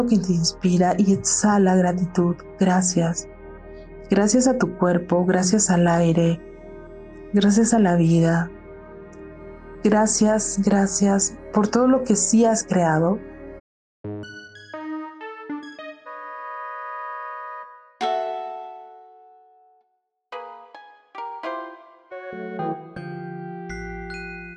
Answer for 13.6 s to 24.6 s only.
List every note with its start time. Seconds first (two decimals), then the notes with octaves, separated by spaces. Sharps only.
14.04 G#2
14.23 F#6
14.55 G#6
14.74 D#4
15.21 A4
15.49 D4
15.63 G#6
15.79 D#5
16.05 B4 C#5 D#5
18.01 F#4 A4 E5
20.32 A#3 G#4 B4
20.74 G#5
21.15 G4 A#4
21.43 E4 F4 G4 C5
22.12 F#4 C#5
22.32 F#3 A3
22.59 E3 G#4 G5
22.96 D3 F3 G4 G6
23.70 A1 F#6 B6 C7
24.10 F#6 D#7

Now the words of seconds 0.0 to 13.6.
que te inspira y exhala gratitud. Gracias. Gracias a tu cuerpo, gracias al aire, gracias a la vida. Gracias, gracias por todo lo que sí has creado,